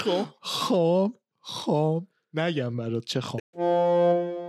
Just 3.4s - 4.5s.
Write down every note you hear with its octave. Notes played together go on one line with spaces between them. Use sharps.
F3